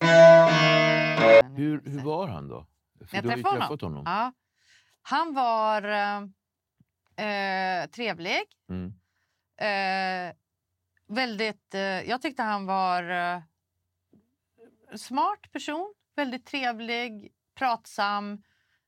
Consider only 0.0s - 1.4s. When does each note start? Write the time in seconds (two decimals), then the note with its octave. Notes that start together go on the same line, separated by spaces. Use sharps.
0.01 E3 E4
0.46 D#3 A#3
1.17 E2 A2